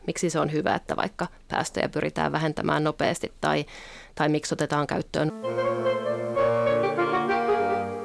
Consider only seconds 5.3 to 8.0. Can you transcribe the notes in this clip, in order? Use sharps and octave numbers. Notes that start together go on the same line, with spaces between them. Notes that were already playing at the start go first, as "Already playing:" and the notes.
Already playing: A3
A#2 C5
C5
C#5
A3
C5
A#2 D5
A#2 C#5
D3 C#5
G4
A#3 F4
F#4
A#3 G4
G#4
G2
G4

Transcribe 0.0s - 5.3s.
miksi se on hyvä, että vaikka päästöjä pyritään vähentämään nopeasti tai, tai miksi otetaan käyttöön